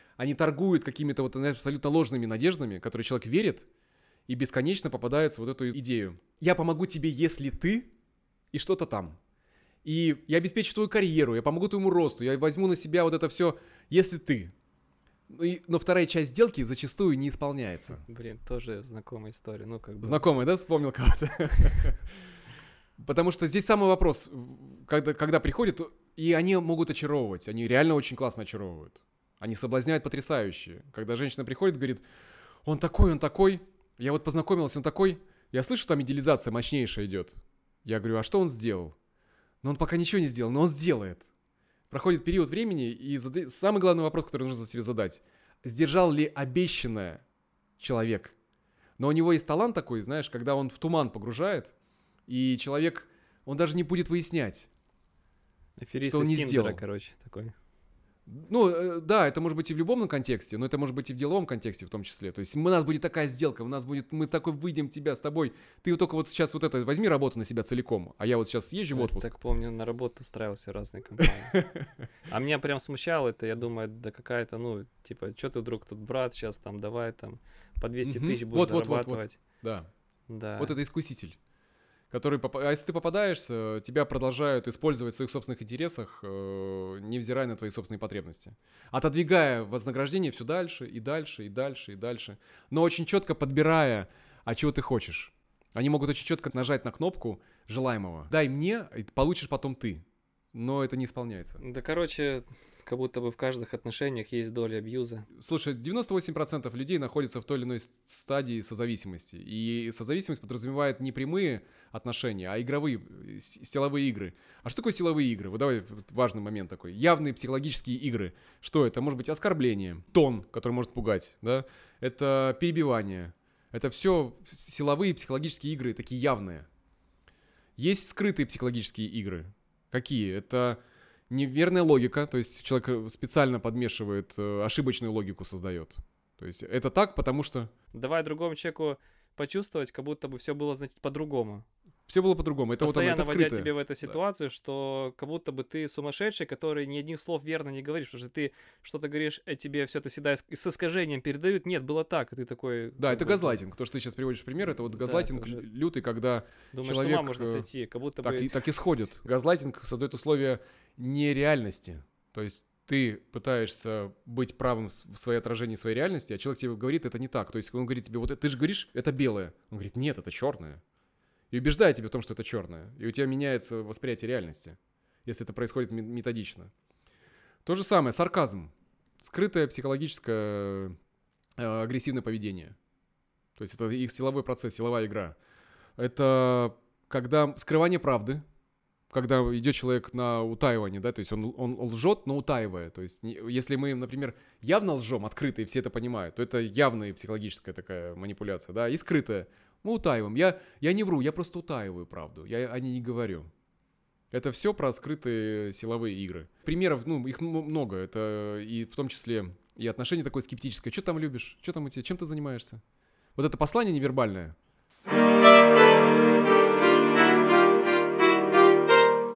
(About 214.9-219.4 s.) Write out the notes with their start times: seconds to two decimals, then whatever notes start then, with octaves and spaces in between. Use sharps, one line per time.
215.08 D#3 G3 A#3
215.42 D5 E5
215.77 A4 B4
216.45 D#3 G3 A#3 D4 G4 A4
216.81 F4 G4
217.15 E4 F#4
217.49 F4 G4
217.84 D#3 G3 A#3 F4 G4
218.19 E4 F#4
218.53 F4 G4
218.88 A#4 C5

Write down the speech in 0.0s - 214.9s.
они торгуют какими-то вот абсолютно ложными надеждами, которые человек верит, и бесконечно попадается вот эту идею. Я помогу тебе, если ты и что-то там. И я обеспечу твою карьеру, я помогу твоему росту, я возьму на себя вот это все, если ты. Ну но вторая часть сделки зачастую не исполняется. Блин, тоже знакомая история. Ну, как бы... Знакомая, да? Вспомнил кого-то. Потому что здесь самый вопрос, когда, когда приходят, и они могут очаровывать, они реально очень классно очаровывают. Они соблазняют потрясающе. Когда женщина приходит, говорит, он такой, он такой, я вот познакомился, он такой, я слышу, там идеализация мощнейшая идет. Я говорю, а что он сделал? Но он пока ничего не сделал, но он сделает. Проходит период времени, и зад... самый главный вопрос, который нужно себе задать. Сдержал ли обещанное человек? Но у него есть талант такой, знаешь, когда он в туман погружает, и человек он даже не будет выяснять. Аферист что он не Тиндера, сделал. короче, такой. Ну, э, да, это может быть и в любом контексте, но это может быть и в деловом контексте в том числе. То есть у нас будет такая сделка, у нас будет, мы такой выйдем тебя с тобой. Ты вот только вот сейчас вот это, возьми работу на себя целиком, а я вот сейчас езжу в отпуск. Так помню, на работу устраивался разные компании. А меня прям смущало это, я думаю, да какая-то, ну, типа, что ты вдруг тут, брат, сейчас там, давай там по 200 Мгм. тысяч будешь зарабатывать. Да. Да. Вот это искуситель. Который, поп- а если ты попадаешься, тебя продолжают использовать в своих собственных интересах, э, невзирая на твои собственные потребности. Отодвигая вознаграждение все дальше и дальше и дальше и дальше. Но очень четко подбирая, а чего ты хочешь. Они могут очень четко нажать на кнопку желаемого. Дай мне, и получишь потом ты. Но это не исполняется. Да, короче, как будто бы в каждых отношениях есть доля абьюза. Слушай, 98% людей находятся в той или иной стадии созависимости. И созависимость подразумевает не прямые отношения, а игровые, э, силовые игры. А что такое силовые игры? Вот давай, важный момент такой. Явные психологические игры. Что это? Может быть оскорбление, тон, который может пугать, да? Это перебивание. Это все силовые психологические игры, такие явные. Есть скрытые психологические игры. Какие? Это неверная логика, то есть человек э, специально подмешивает, э, ошибочную логику создает. То есть это так, потому что Давай другому человеку почувствовать, как будто бы все было, значит, по-другому. Все было по-другому. Это вот оно, Постоянно это вводя тебе в эту ситуацию, что как будто бы ты сумасшедший, который ни одних слов верно не говоришь, потому что ты что-то говоришь, а тебе все это всегда с искажением передают. Нет, было так, и ты такой... Да, это бы, газлайтинг. То, что ты сейчас приводишь пример, это вот Да, газлайтинг это уже- лютый, когда Думаешь, человек, с ума можно э, сойти, как будто так, бы... и, так и сходит. Газлайтинг создает условия нереальности. То есть ты пытаешься быть правым в своей отражении своей реальности, а человек тебе говорит, это не так. То есть он говорит тебе, вот ты же говоришь, это белое. Он говорит, нет, это черное. И убеждает тебя в том, что это черное. И у тебя меняется восприятие реальности, если это происходит ме- методично. То же самое, сарказм. Скрытое психологическое э, агрессивное поведение. То есть это их силовой процесс, силовая игра. Это когда скрывание правды, когда идет человек на утаивание, да, то есть он, он лжет, но утаивая. То есть если мы, например, явно лжем открыто, и все это понимают, то это явная психологическая такая манипуляция, да, и скрытая. Мы утаиваем. Я, я не вру, я просто утаиваю правду, я о ней не говорю. Это все про скрытые силовые игры. Примеров, ну, их много. Это и в том числе и отношение такое скептическое. Что там любишь? Что там у тебя? Чем ты занимаешься? Вот это послание невербальное,